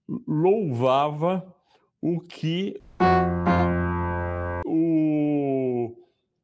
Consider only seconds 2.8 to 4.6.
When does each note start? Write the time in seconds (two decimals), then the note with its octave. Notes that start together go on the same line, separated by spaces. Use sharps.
3.00 F2 F#4
3.46 F2 F4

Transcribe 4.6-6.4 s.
o,